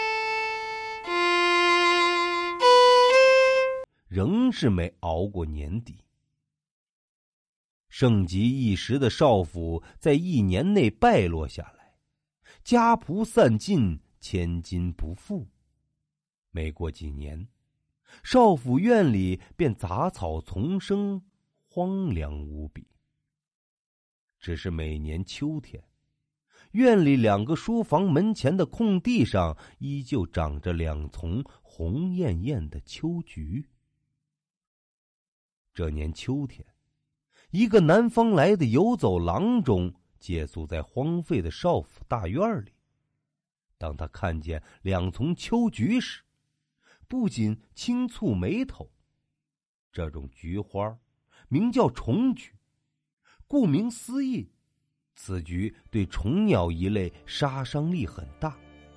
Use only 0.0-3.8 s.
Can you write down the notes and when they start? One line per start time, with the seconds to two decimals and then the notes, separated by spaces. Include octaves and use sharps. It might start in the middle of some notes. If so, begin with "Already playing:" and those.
Already playing: A4
1.07 F4
2.61 B4
3.12 C5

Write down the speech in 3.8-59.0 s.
仍是没熬过年底。盛极一时的少府在一年内败落下来，家仆散尽。千金不复。没过几年，少府院里便杂草丛生，荒凉无比。只是每年秋天，院里两个书房门前的空地上，依旧长着两丛红艳艳的秋菊。这年秋天，一个南方来的游走郎中借宿在荒废的少府大院里。当他看见两丛秋菊时，不仅轻蹙眉头。这种菊花名叫虫菊，顾名思义，此菊对虫鸟一类杀伤力很大，